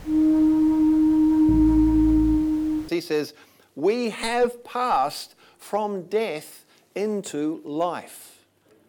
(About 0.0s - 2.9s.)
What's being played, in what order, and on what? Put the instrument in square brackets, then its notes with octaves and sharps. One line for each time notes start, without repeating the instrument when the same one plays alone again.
[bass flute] D#4
[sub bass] A1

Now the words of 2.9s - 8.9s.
He says, We have passed from death into life.